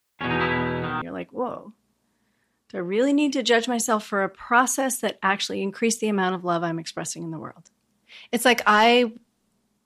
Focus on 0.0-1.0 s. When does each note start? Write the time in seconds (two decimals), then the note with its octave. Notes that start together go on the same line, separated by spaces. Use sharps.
0.21 E2 C#4
0.24 B2
0.31 D#4
0.41 E4
0.84 D#3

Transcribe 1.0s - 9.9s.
you're like, whoa, do I really need to judge myself for a process that actually increased the amount of love I'm expressing in the world? It's like I